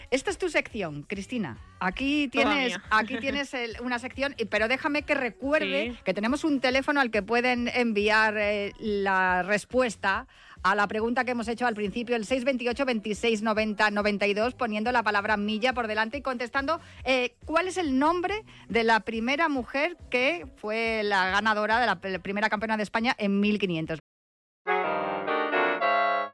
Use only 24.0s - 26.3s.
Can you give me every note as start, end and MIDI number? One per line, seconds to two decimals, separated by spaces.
24.68 24.80 54
24.68 24.80 68
24.83 25.22 43
24.83 25.22 51
24.83 25.22 53
25.27 25.47 57
25.27 25.47 62
25.27 25.47 63
25.27 25.47 66
25.27 25.47 67
25.27 25.47 70
25.52 25.75 41
25.52 25.75 54
25.52 25.75 57
25.52 25.75 58
25.52 25.75 62
25.52 25.75 66
25.81 26.23 44
25.81 26.23 72
25.81 26.23 73
25.81 26.23 76
25.81 26.23 77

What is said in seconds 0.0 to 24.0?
Esta es tu sección, Cristina. Aquí tienes, aquí tienes una sección, pero déjame que recuerde que tenemos un teléfono al que pueden enviar eh, la respuesta a la pregunta que hemos hecho al principio, el 628 26 90 92, poniendo la palabra milla por delante y contestando eh, cuál es el nombre de la primera mujer que fue la ganadora de la, primera campeona de España en 1500.